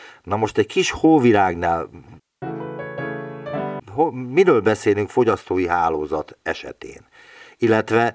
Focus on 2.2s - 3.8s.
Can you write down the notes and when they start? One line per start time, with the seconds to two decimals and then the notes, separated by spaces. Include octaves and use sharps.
2.42 C#3 E3 A3 F#4
2.60 B4
2.79 C#5
2.98 C#3 E3 A3 C#5
3.46 D5
3.53 D3 G3 B3 E5